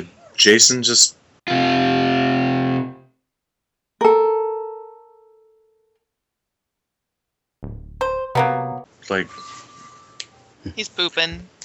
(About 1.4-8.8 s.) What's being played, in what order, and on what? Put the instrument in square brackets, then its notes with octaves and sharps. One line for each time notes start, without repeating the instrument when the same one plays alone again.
[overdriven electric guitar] C3 F4
[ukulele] A4 A#4
[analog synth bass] D1
[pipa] C5
[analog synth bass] C3 [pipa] F#3 A#3 B3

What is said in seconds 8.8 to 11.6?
like He's pooping.